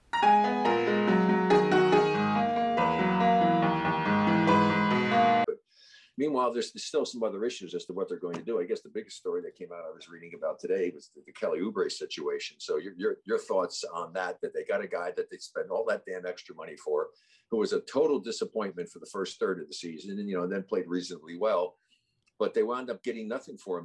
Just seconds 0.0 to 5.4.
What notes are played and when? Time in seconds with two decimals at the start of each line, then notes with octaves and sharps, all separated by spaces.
0.13 A#5
0.22 G#3 G#5
0.44 B3
0.65 A#2 A#4
0.87 G#3
1.07 F#3
1.29 F#3
1.50 D#3 G#4
1.71 D#3 F#4
1.92 D#3 G#4
2.14 G#2
2.35 A#3
2.56 A#3
2.77 E2 B4
2.99 F#3
3.20 A#3
3.41 E3
3.62 D#2
3.85 D#2
4.05 G#2
4.27 E3
4.47 G#2 B4
4.70 G#2
4.90 B2
5.11 A#3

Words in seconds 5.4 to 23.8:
But meanwhile, there's, there's still some other issues as to what they're going to do. I guess the biggest story that came out I was reading about today was the, the Kelly Oubre situation. So your, your your thoughts on that? That they got a guy that they spent all that damn extra money for, who was a total disappointment for the first third of the season, and you know, and then played reasonably well but they wound up getting nothing for him.